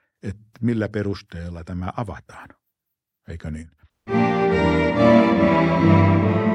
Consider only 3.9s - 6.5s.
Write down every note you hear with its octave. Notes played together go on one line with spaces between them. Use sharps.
A#2 F3 A#3 D4 G4
E2 E3 G3 D4 A#4
A#2 G3 A#3 C#4 E4 D5
E2 E3 G3 C#4 E4
G2 E3 G3 A#3
A2 F3 A3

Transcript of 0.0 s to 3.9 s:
että millä perusteella tämä avataan. Eikö niin?